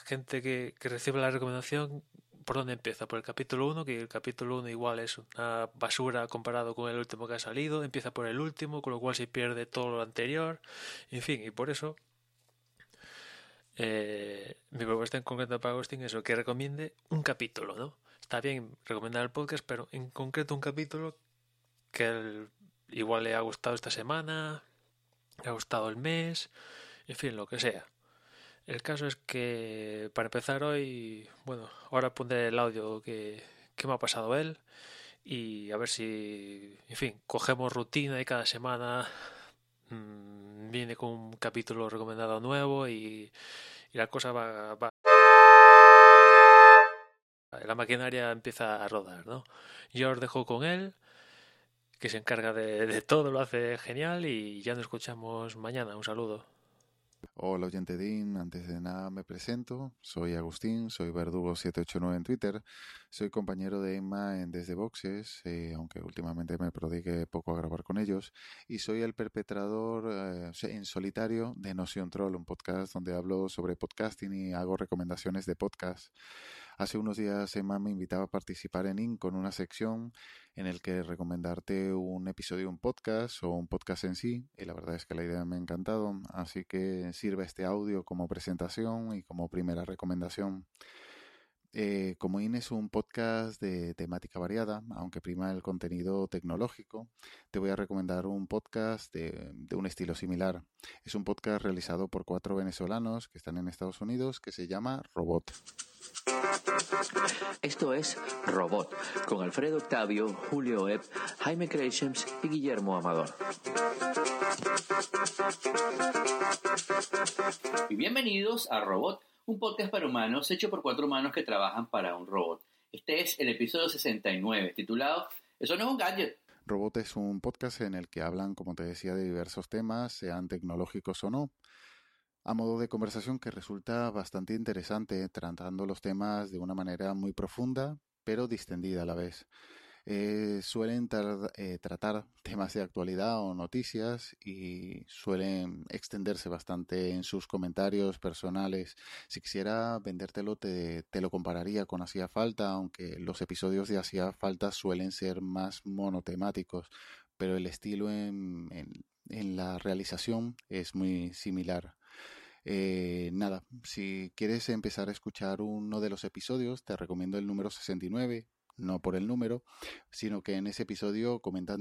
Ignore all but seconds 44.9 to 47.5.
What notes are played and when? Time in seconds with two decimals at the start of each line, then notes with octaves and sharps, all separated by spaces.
45.06 A4 C5 D#5 A5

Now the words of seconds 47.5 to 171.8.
la maquinaria empieza a rodar, ¿no? Yo os dejo con él, que se encarga de todo, lo hace genial y ya nos escuchamos mañana. Un saludo. Hola oyente DIN, antes de nada me presento, soy Agustín, soy Verdugo789 en Twitter, soy compañero de Emma en Desde Boxes, eh, aunque últimamente me prodigue poco a grabar con ellos, y soy el perpetrador eh, en solitario de Notion Troll, un podcast donde hablo sobre podcasting y hago recomendaciones de podcast. Hace unos días Emma me invitaba a participar en IN con una sección en el que recomendarte un episodio un podcast o un podcast en sí, y la verdad es que la idea me ha encantado, así que sirve este audio como presentación y como primera recomendación. Eh, como IN es un podcast de temática variada, aunque prima el contenido tecnológico, te voy a recomendar un podcast de, un estilo similar. Es un podcast realizado por cuatro venezolanos que están en Estados Unidos que se llama Robot. Esto es Robot, con Alfredo Octavio, Julio Epp, Jaime Creations y Guillermo Amador. Y bienvenidos a Robot, un podcast para humanos hecho por cuatro humanos que trabajan para un robot. Este es el episodio 69, titulado Eso no es un gadget. Robot es un podcast en el que hablan, como te decía, de diversos temas, sean tecnológicos o no, a modo de conversación que resulta bastante interesante, tratando los temas de una manera muy profunda, pero distendida a la vez. Eh, suelen eh, tratar temas de actualidad o noticias y suelen extenderse bastante en sus comentarios personales. Si quisiera vendértelo, te, te lo compararía con Hacía Falta, aunque los episodios de Hacía Falta suelen ser más monotemáticos, pero el estilo en, en, la realización es muy similar. Eh, nada, si quieres empezar a escuchar uno de los episodios, te recomiendo el número 69, no por el número, sino que en ese episodio comentan